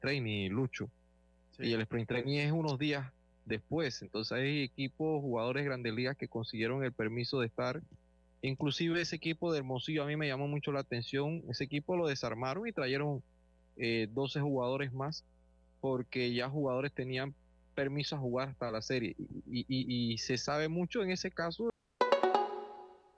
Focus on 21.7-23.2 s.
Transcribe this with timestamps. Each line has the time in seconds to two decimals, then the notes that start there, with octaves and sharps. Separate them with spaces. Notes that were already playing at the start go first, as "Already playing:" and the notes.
22.01 B4
22.12 C#5
22.23 F#4
22.34 G#4